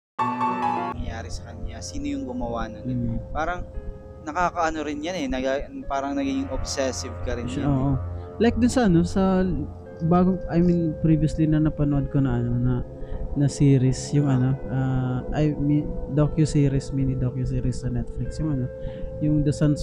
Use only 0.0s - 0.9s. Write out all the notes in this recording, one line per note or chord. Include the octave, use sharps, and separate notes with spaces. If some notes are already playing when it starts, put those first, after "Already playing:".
B2 A5 C#6
A5 C#6
F#3
G#5 B5
F4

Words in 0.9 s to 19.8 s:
nangyari sa kanya sino yung gumawa nun Mm. parang nakakaano rin yan eh naga, parang naging obsessive ka rin Siya, yan eh. oo. Like dun sa ano, sa bagong, I mean, previously na napanood ko na ano, na, na series, yung ano, uh, I mean, docu-series, mini docu-series sa Netflix, yung ano, yung The Sons